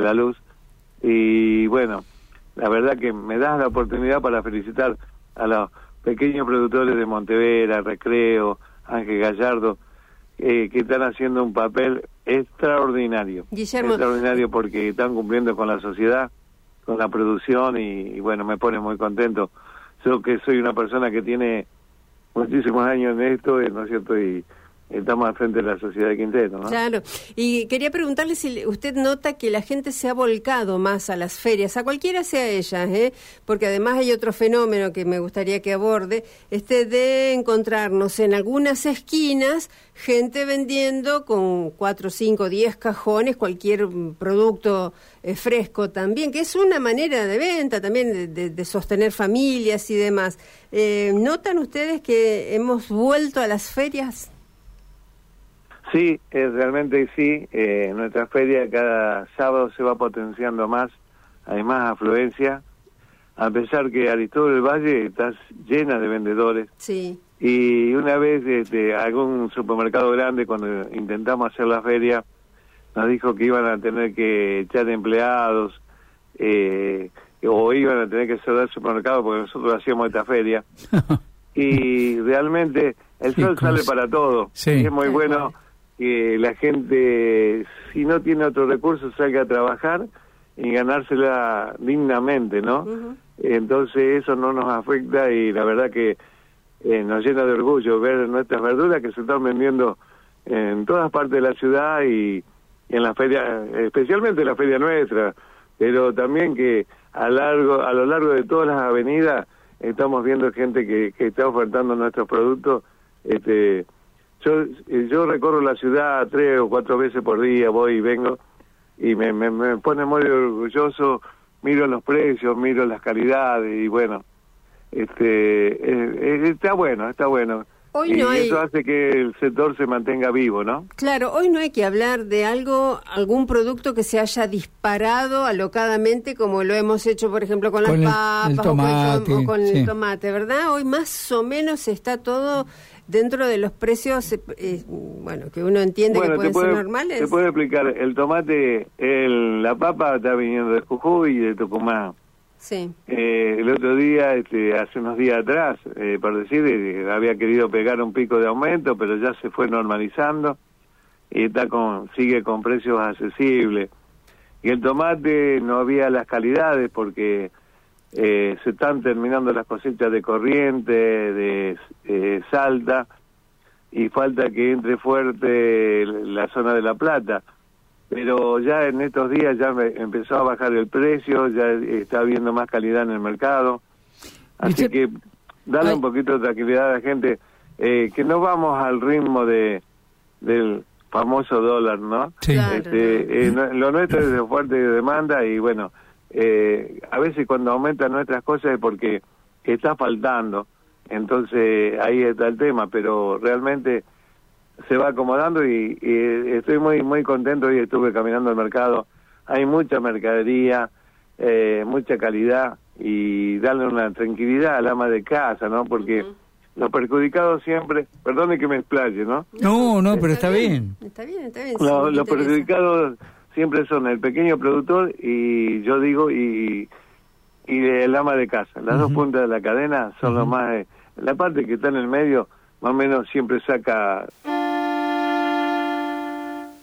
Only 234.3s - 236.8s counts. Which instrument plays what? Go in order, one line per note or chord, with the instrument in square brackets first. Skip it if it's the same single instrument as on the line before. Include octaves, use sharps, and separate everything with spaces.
[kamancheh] D4 F4